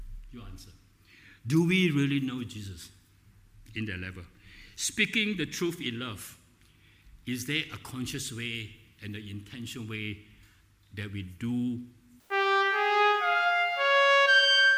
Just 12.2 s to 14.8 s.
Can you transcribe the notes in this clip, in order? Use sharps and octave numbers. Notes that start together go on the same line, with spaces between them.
G4
G#4
F5
C#5
G6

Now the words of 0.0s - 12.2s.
You answer. Do we really know Jesus in that level? Speaking the truth in love, is there a conscious way and an intentional way that we do